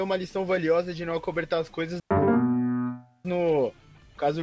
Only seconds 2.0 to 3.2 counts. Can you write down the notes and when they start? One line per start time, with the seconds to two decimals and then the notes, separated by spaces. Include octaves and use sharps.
2.11 G2
2.16 D3
2.22 G3
2.28 A#3
2.33 B2